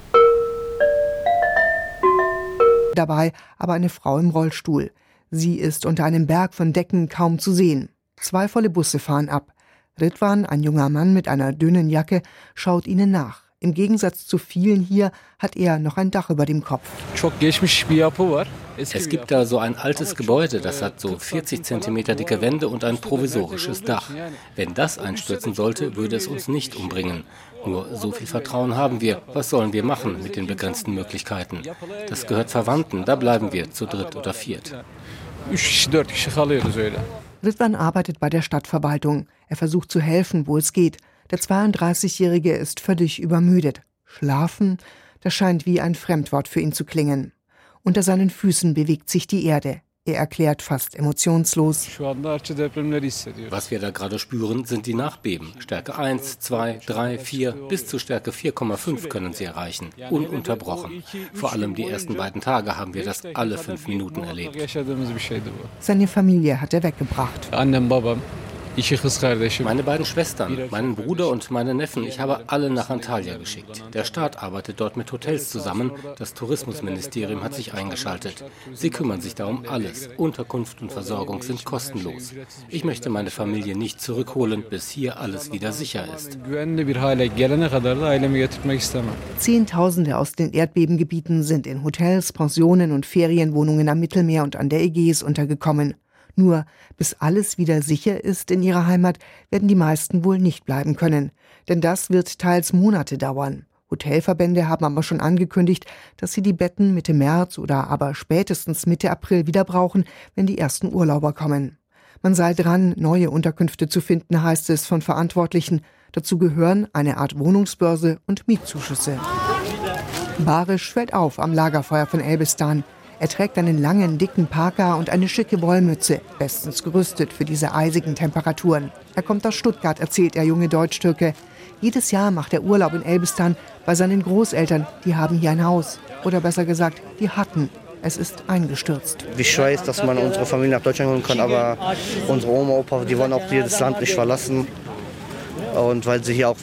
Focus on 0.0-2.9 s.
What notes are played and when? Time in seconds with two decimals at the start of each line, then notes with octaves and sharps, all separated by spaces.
0.14 A#4
0.80 D5
1.26 F5
1.42 D#5
1.56 E5
2.03 F#4
2.19 E5
2.60 A#4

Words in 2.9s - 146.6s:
dabei, aber eine Frau im Rollstuhl. Sie ist unter einem Berg von Decken kaum zu sehen. Zwei volle Busse fahren ab. Ritwan, ein junger Mann mit einer dünnen Jacke, schaut ihnen nach. Im Gegensatz zu vielen hier hat er noch ein Dach über dem Kopf. Es gibt da so ein altes Gebäude, das hat so 40 Zentimeter dicke Wände und ein provisorisches Dach. Wenn das einstürzen sollte, würde es uns nicht umbringen. Nur so viel Vertrauen haben wir. Was sollen wir machen mit den begrenzten Möglichkeiten? Das gehört Verwandten, da bleiben wir zu dritt oder viert. Ritwan arbeitet bei der Stadtverwaltung. Er versucht zu helfen, wo es geht. Der 32-Jährige ist völlig übermüdet. Schlafen, das scheint wie ein Fremdwort für ihn zu klingen. Unter seinen Füßen bewegt sich die Erde. Er erklärt fast emotionslos. Was wir da gerade spüren, sind die Nachbeben. Stärke 1, 2, 3, 4 bis zu Stärke 4,5 können sie erreichen. Ununterbrochen. Vor allem die ersten beiden Tage haben wir das alle fünf Minuten erlebt. Seine Familie hat er weggebracht. Meine beiden Schwestern, meinen Bruder und meine Neffen, ich habe alle nach Antalya geschickt. Der Staat arbeitet dort mit Hotels zusammen. Das Tourismusministerium hat sich eingeschaltet. Sie kümmern sich darum alles. Unterkunft und Versorgung sind kostenlos. Ich möchte meine Familie nicht zurückholen, bis hier alles wieder sicher ist. Zehntausende aus den Erdbebengebieten sind in Hotels, Pensionen und Ferienwohnungen am Mittelmeer und an der Ägäis untergekommen. Nur bis alles wieder sicher ist in ihrer Heimat, werden die meisten wohl nicht bleiben können. Denn das wird teils Monate dauern. Hotelverbände haben aber schon angekündigt, dass sie die Betten Mitte März oder aber spätestens Mitte April wieder brauchen, wenn die ersten Urlauber kommen. Man sei dran, neue Unterkünfte zu finden, heißt es von Verantwortlichen. Dazu gehören eine Art Wohnungsbörse und Mietzuschüsse. Barisch fällt auf am Lagerfeuer von Elbistan. Er trägt einen langen, dicken Parker und eine schicke Wollmütze, bestens gerüstet für diese eisigen Temperaturen. Er kommt aus Stuttgart, erzählt der junge Deutsch-Türke. Jedes Jahr macht er Urlaub in Elbistan bei seinen Großeltern. Die haben hier ein Haus. Oder besser gesagt, die hatten. Es ist eingestürzt. Ich weiß, dass man unsere Familie nach Deutschland holen kann, aber unsere Oma, Opa, die wollen auch dieses Land nicht verlassen. Und weil sie hier auch